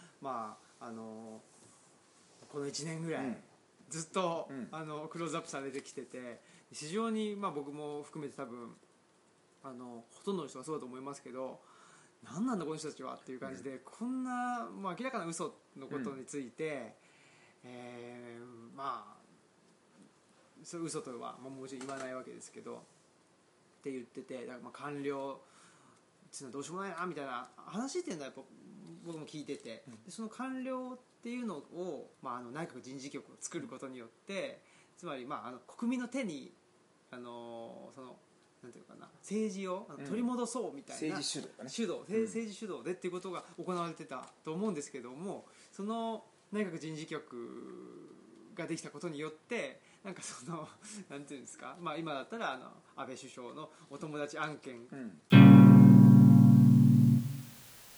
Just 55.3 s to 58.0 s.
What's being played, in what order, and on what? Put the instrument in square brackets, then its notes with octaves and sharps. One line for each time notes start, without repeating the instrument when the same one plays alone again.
[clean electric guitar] A#2 C#3 G3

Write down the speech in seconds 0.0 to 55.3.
まああの この1年ぐらい、うん。ずっと、うん。あのクローズアップされてきてて非常に、まあ、僕も含めて多分あのほとんどの人がそうだと思いますけど何なんだこの人たちはっていう感じで、こんな、まあ、明らかな嘘のことについて、えーまあそう嘘とは、まあ、もちろん言わないわけですけどって言っててだからまあ官僚っていうのはどうしようもないなみたいな話っていうのはやっぱ僕も聞いてて、でその官僚っていうのを、まあ、あの内閣人事局を作ることによってつまり、まあ、あの国民の手にあのそのなんていうのかな政治を取り戻そうみたいな、政治主導だね。主導政政治主導でっていうことが行われてたと思うんですけどもその内閣人事局ができたことによってなんかそのなんていうんですか、まあ、今だったらあの安倍首相のお友達案件うん。